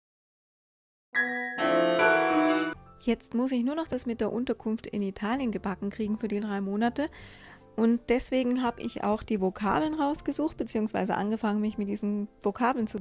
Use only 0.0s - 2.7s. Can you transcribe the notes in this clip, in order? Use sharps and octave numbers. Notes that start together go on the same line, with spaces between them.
B3 G#6 A#6 B6
F3 A3 C4 D4 E4
E3 E4 F#4 A4 A#4 F#6 D7
D#4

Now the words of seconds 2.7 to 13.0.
Jetzt muss ich nur noch das mit der Unterkunft in Italien gebacken kriegen für die drei Monate. Und deswegen habe ich auch die Vokabeln rausgesucht, beziehungsweise angefangen, mich mit diesen Vokabeln zu